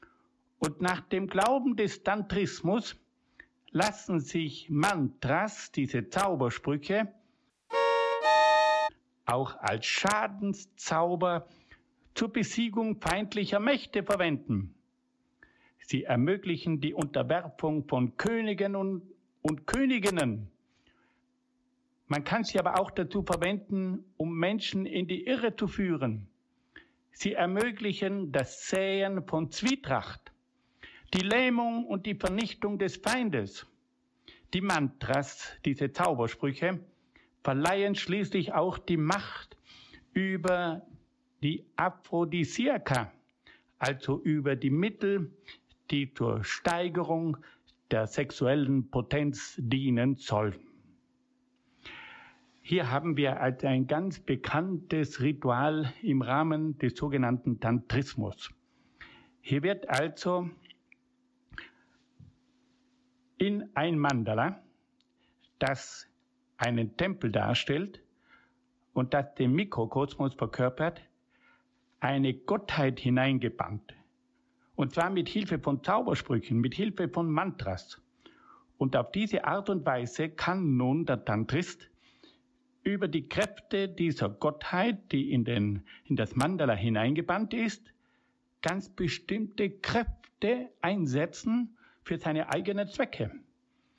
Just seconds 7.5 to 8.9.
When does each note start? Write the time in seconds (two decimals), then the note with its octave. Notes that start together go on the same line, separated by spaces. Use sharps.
7.72 A#4 C#5
8.22 D#5 A5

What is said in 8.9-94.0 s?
auch als Schadenszauber zur Besiegung feindlicher Mächte verwenden. Sie ermöglichen die Unterwerfung von Königen und, und Königinnen man kann sie aber auch dazu verwenden, um Menschen in die Irre zu führen. Sie ermöglichen das Säen von Zwietracht, die Lähmung und die Vernichtung des Feindes, Die Mantras, diese Zaubersprüche, verleihen schließlich auch die Macht über die Aphrodisiaka, also über die Mittel, die zur Steigerung der sexuellen Potenz dienen sollen. Hier haben wir also ein ganz bekanntes Ritual im Rahmen des sogenannten Tantrismus. Hier wird also in ein Mandala, das einen Tempel darstellt und das den Mikrokosmos verkörpert, eine Gottheit hineingebannt. Und zwar mit Hilfe von Zaubersprüchen, mit Hilfe von Mantras. Und auf diese Art und Weise kann nun der Tantrist über die Kräfte dieser Gottheit, die in, den, in das Mandala hineingebannt ist, ganz bestimmte Kräfte einsetzen für seine eigenen Zwecke.